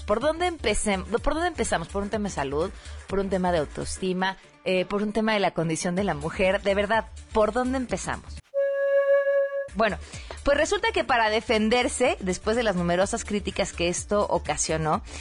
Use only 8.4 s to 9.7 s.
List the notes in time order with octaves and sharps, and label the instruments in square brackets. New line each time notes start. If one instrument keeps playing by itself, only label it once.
[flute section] C#5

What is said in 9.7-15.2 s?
Bueno, pues resulta que para defenderse, después de las numerosas críticas que esto ocasionó,